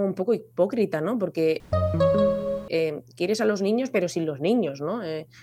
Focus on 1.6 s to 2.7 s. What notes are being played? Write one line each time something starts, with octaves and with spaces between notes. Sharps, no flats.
F#2 D#5
E3
C#5
G#3 C#5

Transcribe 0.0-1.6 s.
un poco hipócrita, ¿no? Porque